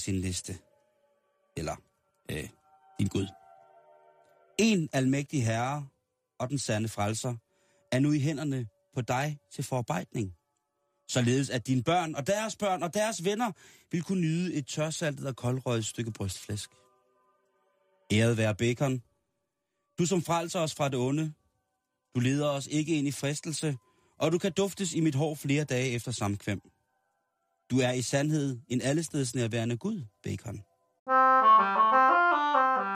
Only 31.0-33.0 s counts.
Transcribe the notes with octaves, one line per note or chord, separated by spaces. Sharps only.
C4
A3
G3
A3
C4
F4
D4
C4
G3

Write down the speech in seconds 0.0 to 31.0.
sin liste. Eller, øh, din Gud. En almægtig herre og den sande frelser er nu i hænderne på dig til forarbejdning. Således at dine børn og deres børn og deres venner vil kunne nyde et tørsaltet og koldrøget stykke brystflæsk. Æret være bacon. Du som frelser os fra det onde. Du leder os ikke ind i fristelse, og du kan duftes i mit hår flere dage efter samkvem. Du er i sandhed en allestedsnærværende Gud, bacon.